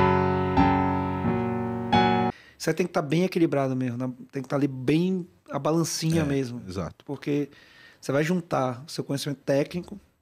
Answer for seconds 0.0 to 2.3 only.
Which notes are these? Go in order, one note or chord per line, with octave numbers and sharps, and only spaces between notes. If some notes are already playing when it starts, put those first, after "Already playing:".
Already playing: F#2 C#3 F#3 A5 B5
F#2 C#3 F#3 G5 A5
A#2 F#3
A#2 F#3 F#5 G#5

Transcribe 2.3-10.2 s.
você tem que estar tá bem equilibrado mesmo. Né? Tem que estar tá ali bem a balancinha é, mesmo. Exato. Porque você vai juntar o seu conhecimento técnico